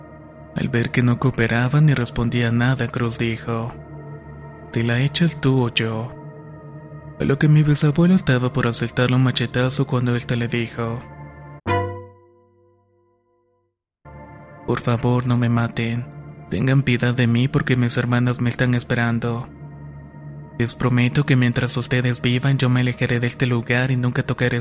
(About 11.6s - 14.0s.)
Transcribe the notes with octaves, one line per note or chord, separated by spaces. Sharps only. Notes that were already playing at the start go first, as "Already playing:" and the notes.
G1 G2 A#3 F4 B4 B5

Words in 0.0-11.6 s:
Al ver que no cooperaban ni respondía nada, Cruz dijo: ¿Te la echas tú o yo? A lo que mi bisabuelo estaba por aceptarle un machetazo cuando él te le dijo: